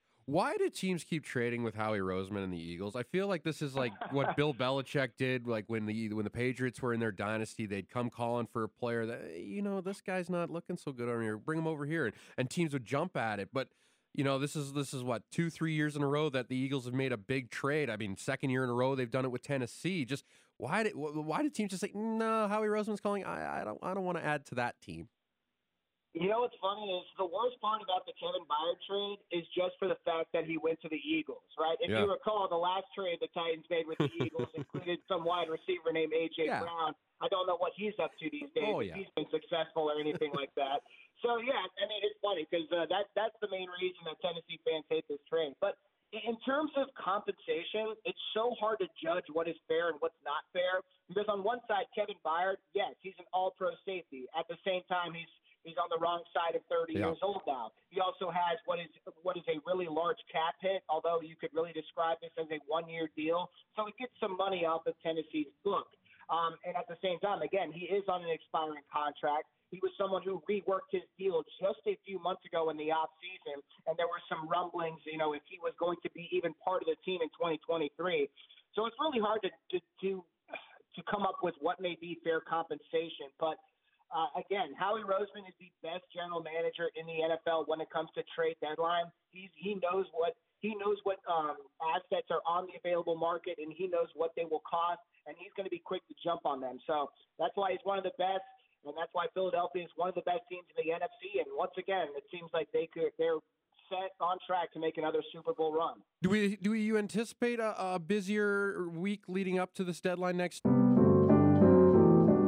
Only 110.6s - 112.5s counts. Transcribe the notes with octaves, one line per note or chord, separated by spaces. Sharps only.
C3 G3 B3
G2 D3 A3 C4 F#4
G2 D3 G3 D4 G4
F#2 F#3 C4
E2 B2 A3 E4 G4
B2 G3 D4 F#4